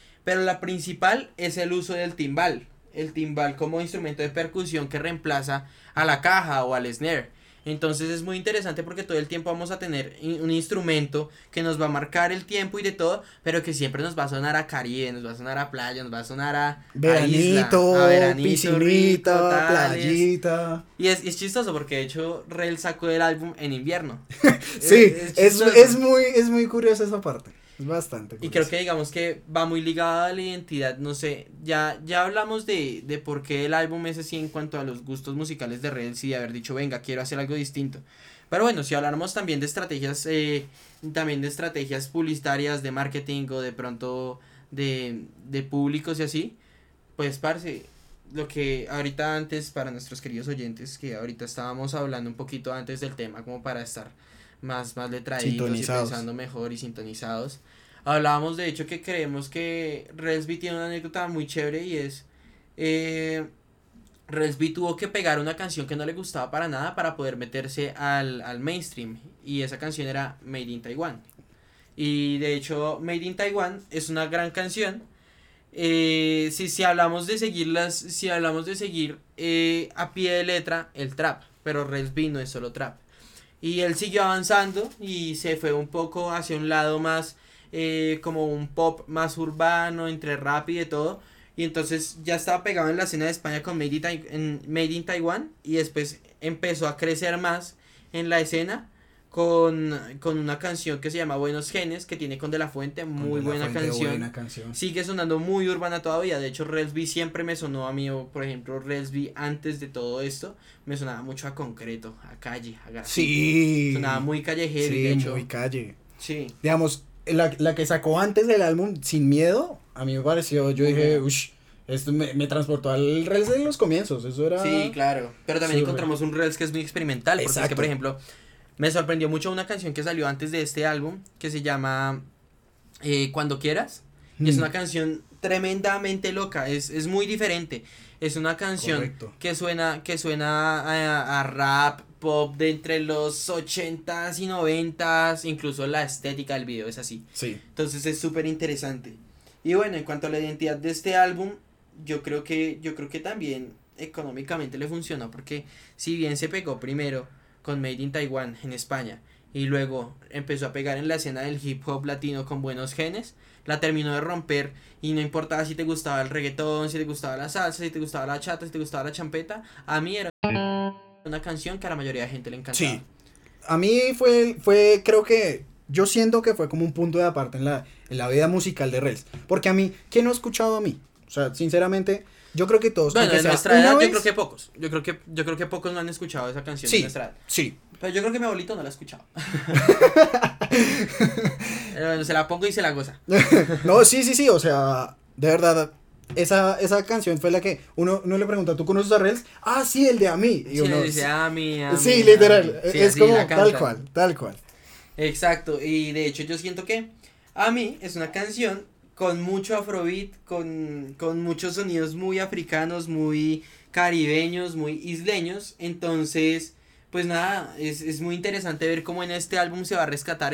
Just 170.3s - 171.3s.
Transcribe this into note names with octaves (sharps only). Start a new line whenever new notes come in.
G#3
A2
G3